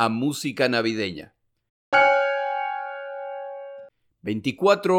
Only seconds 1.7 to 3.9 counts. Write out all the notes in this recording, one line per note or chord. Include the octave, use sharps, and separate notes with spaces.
C#5 G5 G#5 F6 F#6 C#7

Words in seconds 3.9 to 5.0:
24